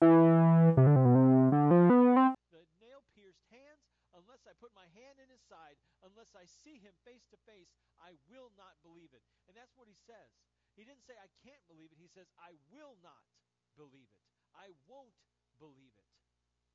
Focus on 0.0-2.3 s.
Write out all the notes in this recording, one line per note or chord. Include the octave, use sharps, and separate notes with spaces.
E3
C3
D3
C3
B2
C3
D3
F3
B3
C4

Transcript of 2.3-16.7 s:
the nail pierced hands, unless I put my hand in his side, unless I see him face to face, I will not believe it. And that's what he says. He didn't say, I can't believe it. He says, I will not believe it. I won't believe it.